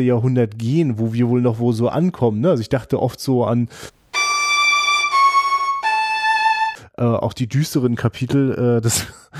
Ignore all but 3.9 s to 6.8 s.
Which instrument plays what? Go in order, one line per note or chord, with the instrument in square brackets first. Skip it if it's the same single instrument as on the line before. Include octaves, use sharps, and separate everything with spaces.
[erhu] D6
C#6
A5